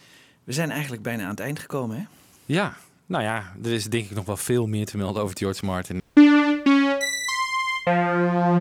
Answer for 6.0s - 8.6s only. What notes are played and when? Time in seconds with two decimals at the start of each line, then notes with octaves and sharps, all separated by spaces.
6.17 D4
6.66 C#4
7.01 B6
7.28 C6
7.87 F3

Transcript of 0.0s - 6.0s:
We zijn eigenlijk bijna aan het eind gekomen, hè? Ja, nou ja, er is denk ik nog wel veel meer te melden over George Martin